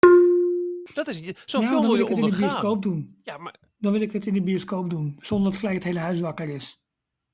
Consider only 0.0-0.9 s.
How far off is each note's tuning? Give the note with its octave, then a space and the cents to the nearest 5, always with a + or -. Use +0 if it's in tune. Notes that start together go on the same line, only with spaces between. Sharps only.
F4 +20